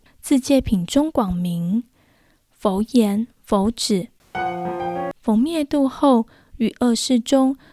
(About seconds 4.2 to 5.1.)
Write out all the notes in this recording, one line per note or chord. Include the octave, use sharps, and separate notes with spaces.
F3 F#5
F3
G5
C#4